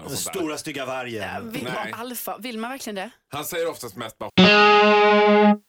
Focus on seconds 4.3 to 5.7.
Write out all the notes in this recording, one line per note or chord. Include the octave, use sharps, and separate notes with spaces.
F#3
G#3